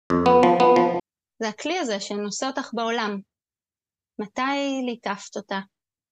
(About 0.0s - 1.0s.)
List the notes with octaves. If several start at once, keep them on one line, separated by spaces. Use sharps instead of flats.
F2
B3
F3
B3
F3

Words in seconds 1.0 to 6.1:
זה הכלי הזה שנושא אותך בעולם. מתי ליטפת אותה?